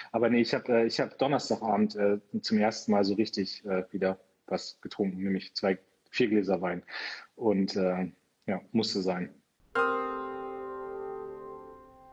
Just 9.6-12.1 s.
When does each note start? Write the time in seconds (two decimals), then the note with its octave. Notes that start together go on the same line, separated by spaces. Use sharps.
9.75 D2 C4 G4 A4 A#4 D#6 F6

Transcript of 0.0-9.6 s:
Aber nee, ich habe äh, ich hab Donnerstagabend äh, zum ersten Mal so richtig äh, wieder was getrunken, nämlich zwei, vier Gläser Wein. Und äh, ja, musste sein.